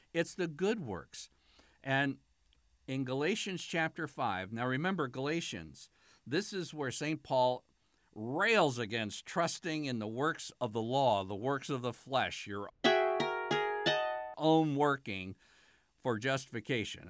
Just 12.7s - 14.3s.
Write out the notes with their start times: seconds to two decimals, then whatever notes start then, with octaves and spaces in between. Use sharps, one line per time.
12.84 F#4 G#4 E5 G5
13.20 A#4
13.51 G#4 A#4
13.86 D#5 F#5 A5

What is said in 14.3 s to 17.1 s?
own working for justification.